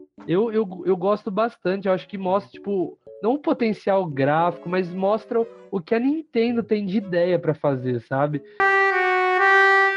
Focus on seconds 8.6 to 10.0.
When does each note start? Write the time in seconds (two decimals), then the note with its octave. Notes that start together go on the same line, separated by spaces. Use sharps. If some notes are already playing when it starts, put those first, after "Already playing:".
Already playing: G4
8.92 F#4
9.39 G4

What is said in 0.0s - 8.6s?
Eu, eu, eu gosto bastante, eu acho que mostra, tipo, não o potencial gráfico, mas mostra o, que a Nintendo tem de ideia para fazer, sabe?